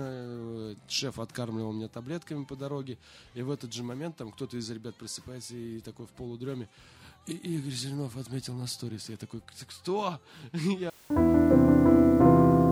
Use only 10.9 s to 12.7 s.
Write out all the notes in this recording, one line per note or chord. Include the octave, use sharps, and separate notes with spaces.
D4
E2 E4
D4
C3 E3 C4
D4
E2 E4
C3 E3 F4